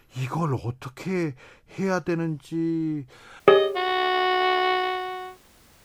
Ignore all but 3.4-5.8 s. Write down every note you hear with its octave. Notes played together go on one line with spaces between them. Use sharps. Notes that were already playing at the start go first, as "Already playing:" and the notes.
G4 G#4 C#5 D#5
F#4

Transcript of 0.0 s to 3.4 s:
이걸 어떻게 해야 되는지,